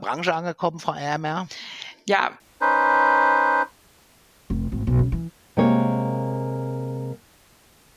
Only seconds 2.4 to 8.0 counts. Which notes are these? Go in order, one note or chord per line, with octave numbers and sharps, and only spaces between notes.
C#4 D#4 B4 C5
F1
G#1
B1
C#3
E3
C3 G#3 A#3 C#5 F5